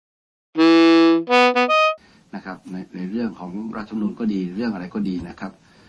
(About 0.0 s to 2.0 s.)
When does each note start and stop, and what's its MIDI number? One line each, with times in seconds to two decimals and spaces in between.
0.58 1.16 52
1.30 1.46 59
1.56 1.64 59
1.69 1.86 75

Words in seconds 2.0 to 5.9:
นะครับในในเรื่องของรัฐธรรมนูญก็ดีเรื่องอะไรก็ดีนะครับ